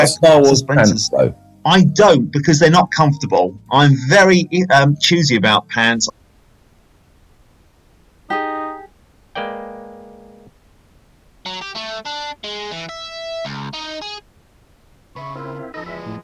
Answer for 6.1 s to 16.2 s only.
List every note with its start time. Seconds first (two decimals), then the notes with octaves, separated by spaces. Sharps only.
8.30 D#4 G4 G#4
9.35 G#3 A#3 B4 D5 G5
11.46 F#3
11.62 G4
11.76 A3
12.06 D4
12.44 G#3
12.72 E3
12.89 E5
13.45 C#2
13.73 D#4
14.02 G#4
15.16 C#3 E5 B5 C#6
15.35 A#3 C4 E4 F4
15.74 F3 D#4 A4 B4 D#5
15.86 E2 G#3 E5
16.06 A2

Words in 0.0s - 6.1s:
got Star Wars pants though? I don't because they're not comfortable. I'm very um, choosy about pants.